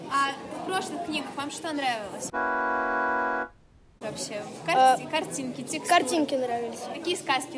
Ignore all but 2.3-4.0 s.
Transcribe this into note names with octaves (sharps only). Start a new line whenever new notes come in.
A#3 C#4 E4 F#4 B4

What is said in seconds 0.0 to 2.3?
А прошлых книгах вам что нравилось